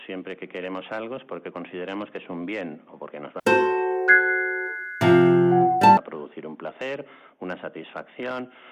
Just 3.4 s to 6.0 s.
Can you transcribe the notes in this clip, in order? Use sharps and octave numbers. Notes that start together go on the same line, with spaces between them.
F#4 A4 C5
F#6 G#6 C7
C3 F3
F#5
G3 A5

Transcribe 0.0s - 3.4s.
Siempre que queremos algo es porque consideramos que es un bien o porque nos va